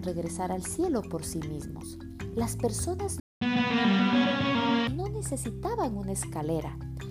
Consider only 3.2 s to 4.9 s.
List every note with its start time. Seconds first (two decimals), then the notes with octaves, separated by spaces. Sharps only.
3.42 B3
3.56 B3
3.70 A#3
3.84 G3
3.99 B3
4.13 C#4
4.27 C#4
4.41 C#4
4.55 A#3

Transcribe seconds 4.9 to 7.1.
no necesitaban una escalera,